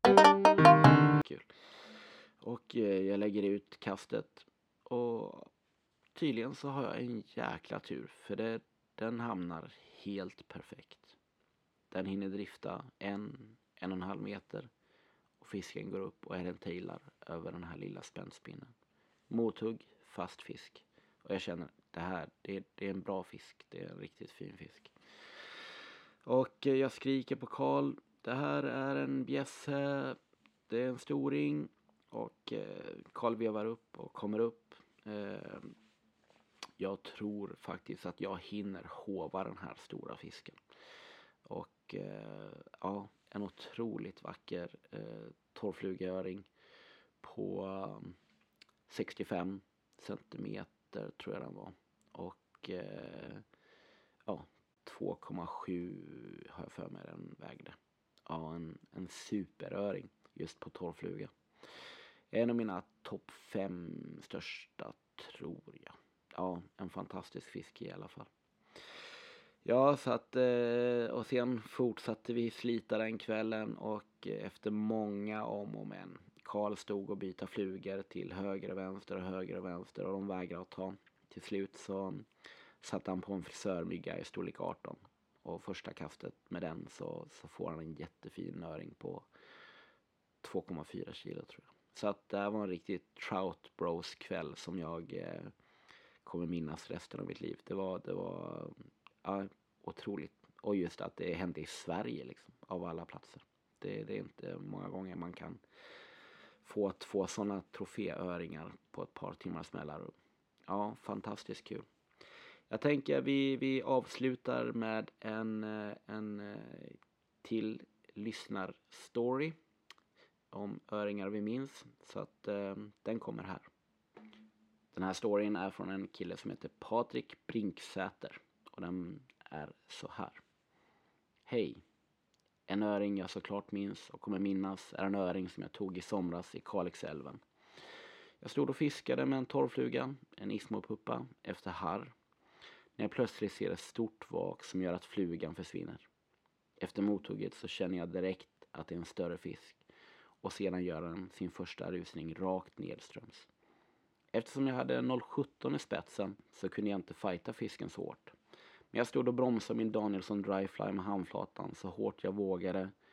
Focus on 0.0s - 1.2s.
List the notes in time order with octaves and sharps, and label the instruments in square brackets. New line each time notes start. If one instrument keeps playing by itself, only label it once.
[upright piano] G3 [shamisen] B3
[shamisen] D#4
D4
D#4
[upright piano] D#3
[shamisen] F4
[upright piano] D3 [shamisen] G#3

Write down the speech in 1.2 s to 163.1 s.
kul. Och eh, jag lägger ut kastet och tydligen så har jag en jäkla tur för det, den hamnar helt perfekt. Den hinner drifta en, en och en halv meter och fisken går upp och är en tailar över den här lilla spännspinnen. Mothugg, fast fisk. Och jag känner det här, det, det är en bra fisk. Det är en riktigt fin fisk. Och eh, jag skriker på Karl. Det här är en bjässe. Det är en storing. Och eh, Karl vevar upp och kommer upp. Eh, jag tror faktiskt att jag hinner hova den här stora fisken. Och ja, en otroligt vacker torrflugöring på 65 centimeter tror jag den var. Och ja, 2,7 har jag för mig den vägde. Ja, en, en superöring just på torrfluga. En av mina topp fem största tror jag. Ja, en fantastisk fisk i alla fall. Ja, så att eh, och sen fortsatte vi slita den kvällen och efter många om och men. Karl stod och byta flugor till höger och vänster och höger och vänster och de vägrade att ta. Till slut så satte han på en frisörmygga i storlek 18. Och första kastet med den så, så får han en jättefin öring på 2,4 kilo tror jag. Så att det här var en riktigt trout bros kväll som jag eh, kommer minnas resten av mitt liv. Det var, det var ja, otroligt. Och just att det hände i Sverige liksom, av alla platser. Det, det är inte många gånger man kan få två sådana troféöringar på ett par timmars mellanrum. Ja, fantastiskt kul. Jag tänker vi, vi avslutar med en, eh, en eh, till lyssnarstory om öringar vi minns. Så att eh, den kommer här. Den här storyn är från en kille som heter Patrik Brinksäter och den är så här. Hej! En öring jag såklart minns och kommer minnas är en öring som jag tog i somras i Kalixälven. Jag stod och fiskade med en torrfluga, en ismopuppa, efter harr. När jag plötsligt ser ett stort vak som gör att flugan försvinner. Efter mothugget så känner jag direkt att det är en större fisk och sedan gör den sin första rusning rakt nedströms. Eftersom jag hade 0,17 i spetsen så kunde jag inte fighta fisken så hårt. Men jag stod och bromsade min Danielsson Dryfly med handflatan så hårt jag vågade